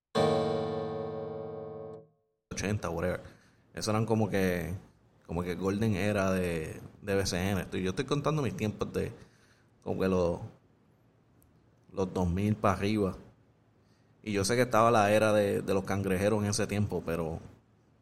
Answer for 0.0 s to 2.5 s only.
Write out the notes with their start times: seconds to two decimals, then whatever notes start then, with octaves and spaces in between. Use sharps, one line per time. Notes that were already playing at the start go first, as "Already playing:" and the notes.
0.15 F#2 A2 D#3 A#3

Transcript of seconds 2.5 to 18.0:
80, whatever. Eso eran como que como que Golden era de, de BCN. Estoy, yo estoy contando mis tiempos de como que los, los 2000 para arriba. Y yo sé que estaba la era de, de los cangrejeros en ese tiempo, pero